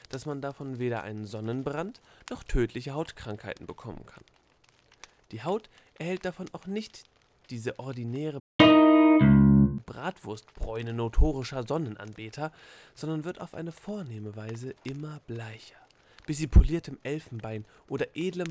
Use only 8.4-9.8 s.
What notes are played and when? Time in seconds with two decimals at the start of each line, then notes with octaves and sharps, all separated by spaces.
8.60 D#4 E4 A#4 D#5
9.21 C#2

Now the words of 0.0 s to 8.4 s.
dass man davon weder einen Sonnenbrand noch tödliche Hautkrankheiten bekommen kann. Die Haut erhält davon auch nicht diese ordinäre